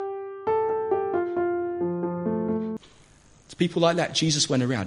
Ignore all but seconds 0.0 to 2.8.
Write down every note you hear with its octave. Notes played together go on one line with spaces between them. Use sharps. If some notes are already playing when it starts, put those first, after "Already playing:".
Already playing: G4
A4
A4
G4
F4
F4
F3
F3
A3
A3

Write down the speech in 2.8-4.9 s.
To people like that, Jesus went around.